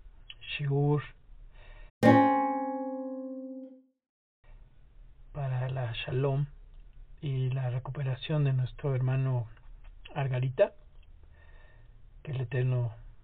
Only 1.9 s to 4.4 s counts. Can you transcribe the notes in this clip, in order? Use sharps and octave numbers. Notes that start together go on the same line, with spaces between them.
C4 C#4